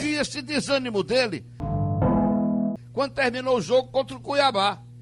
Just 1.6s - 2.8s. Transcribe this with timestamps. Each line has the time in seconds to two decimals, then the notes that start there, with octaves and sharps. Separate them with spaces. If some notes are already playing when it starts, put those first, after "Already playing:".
Already playing: A1 G2 D3
2.02 E3 G#3 B3